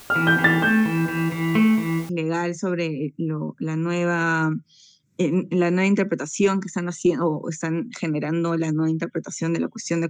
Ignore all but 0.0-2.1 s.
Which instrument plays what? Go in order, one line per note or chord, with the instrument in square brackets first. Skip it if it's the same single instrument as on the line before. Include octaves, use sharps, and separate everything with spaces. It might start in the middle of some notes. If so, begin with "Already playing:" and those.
[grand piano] F6
[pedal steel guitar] E3
[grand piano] G6
[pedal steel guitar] E3
[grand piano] A6
[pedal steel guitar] A3 [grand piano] G6
[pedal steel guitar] E3
E3
E3
A3
E3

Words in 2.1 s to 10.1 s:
legal sobre la nueva la nueva interpretación que están haciendo o están generando la nueva interpretación de la cuestión de